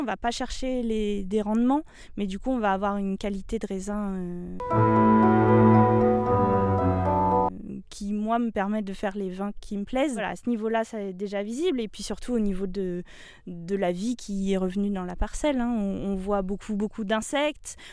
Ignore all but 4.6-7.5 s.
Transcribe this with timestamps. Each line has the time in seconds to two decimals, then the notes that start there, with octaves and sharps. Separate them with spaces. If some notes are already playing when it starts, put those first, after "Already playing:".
Already playing: B4
4.70 A2 E4
4.96 G4
5.23 F#4
5.48 B4
5.74 F#4
6.01 B3
6.26 G2 B3
6.53 B3
6.78 F#2 E5
7.05 D4
7.31 B3